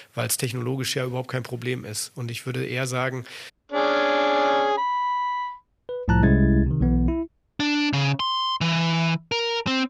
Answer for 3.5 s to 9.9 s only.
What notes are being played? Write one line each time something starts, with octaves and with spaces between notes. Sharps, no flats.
C#4 D4 G#4
B5
B4
C2 A2 F3 A5 A#5 F#6
C2 G#3 C#4 E4 G#6 A6
C3 D#3
B1 E3 B3
E4
D4
C#3
C6
E3
A#4
C4